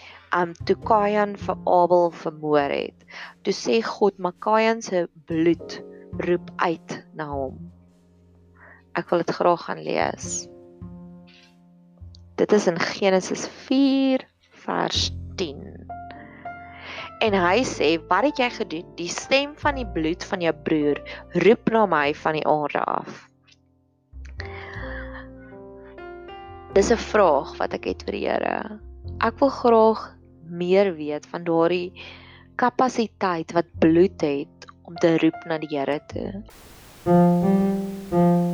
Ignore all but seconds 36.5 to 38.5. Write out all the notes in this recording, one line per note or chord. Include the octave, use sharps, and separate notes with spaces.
F3
G3
F3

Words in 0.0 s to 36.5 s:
um toe Kain vir Abel vermoor het. Toe sê God, "Makayan se bloed roep uit na hom." Ek wil dit graag gaan lees. Dit is in Genesis 4 vers 10. En hy sê, "Wat het jy gedoen? Die stem van die bloed van jou broer roep na my van die aarde af." Dis 'n vraag wat ek het vir die Here. Ek wil graag meer weet van daardie kapasiteit wat bloed het om te roep na die Here toe.